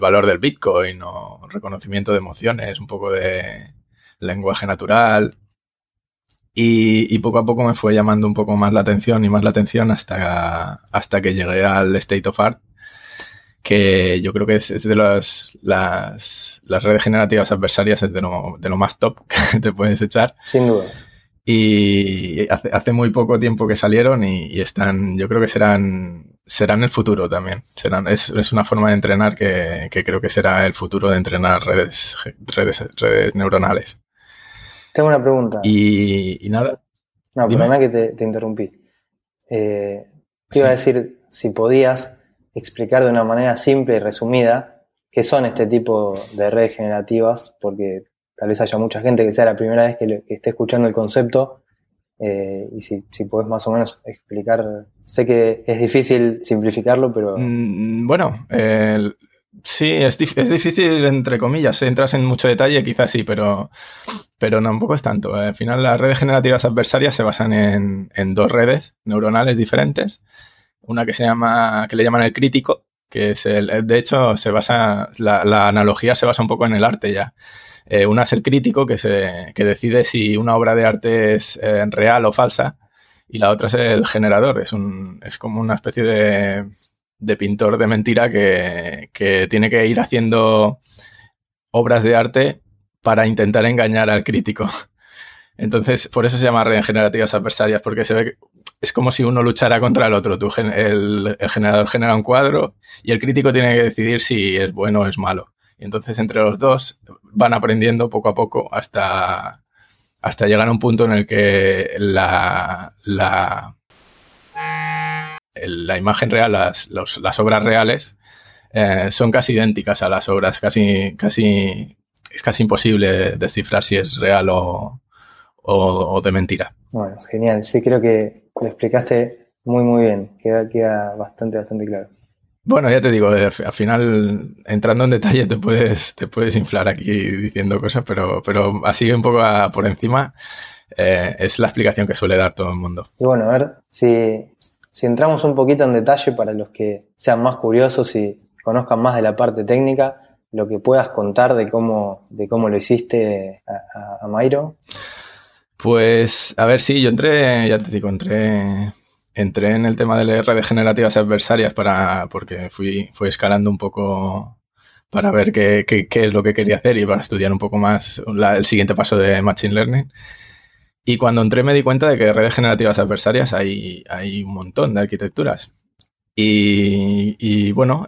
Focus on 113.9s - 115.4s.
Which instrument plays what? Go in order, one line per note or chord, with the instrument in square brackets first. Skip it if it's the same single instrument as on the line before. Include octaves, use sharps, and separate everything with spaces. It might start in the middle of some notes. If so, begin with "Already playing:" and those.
[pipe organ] D#3 [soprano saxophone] G#5